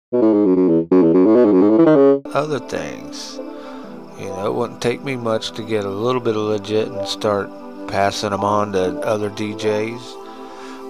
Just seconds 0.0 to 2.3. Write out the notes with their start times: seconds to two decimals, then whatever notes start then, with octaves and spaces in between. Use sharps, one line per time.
0.13 B2
0.22 A2
0.33 G#2
0.45 F#2
0.56 F#2
0.68 E2
0.91 F#2
1.02 E2
1.14 F#2
1.26 A2
1.35 B2
1.45 G#2
1.52 F#2
1.61 G#2
1.70 A2
1.78 E3
1.86 D#3
1.96 C#3